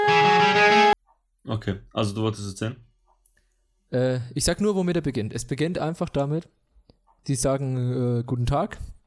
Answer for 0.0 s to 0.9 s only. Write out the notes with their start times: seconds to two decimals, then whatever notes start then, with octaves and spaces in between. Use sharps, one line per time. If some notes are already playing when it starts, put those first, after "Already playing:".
Already playing: G#4
0.08 E3
0.24 F#3
0.40 G3
0.55 G#3 G#4
0.71 A3